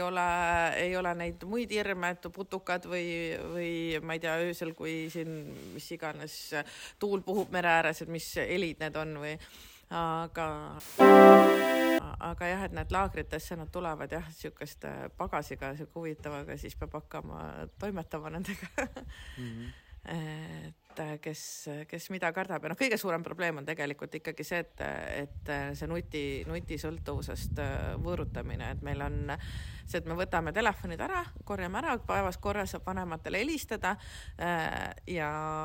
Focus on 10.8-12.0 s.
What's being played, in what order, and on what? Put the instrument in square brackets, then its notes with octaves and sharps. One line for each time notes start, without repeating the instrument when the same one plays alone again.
[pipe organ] G3 D4 G4 C5 E5 [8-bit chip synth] C4 E4